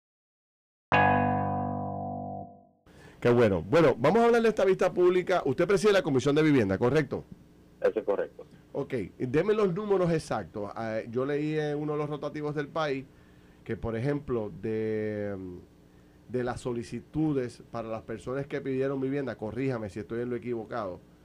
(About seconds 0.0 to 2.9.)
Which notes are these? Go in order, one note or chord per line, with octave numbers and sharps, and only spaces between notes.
G1 B3 G#5